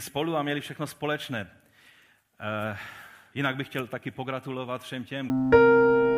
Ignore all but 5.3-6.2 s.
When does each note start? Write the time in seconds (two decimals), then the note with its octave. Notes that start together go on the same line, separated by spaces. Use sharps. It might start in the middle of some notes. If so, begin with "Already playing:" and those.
Already playing: C3
5.52 A#4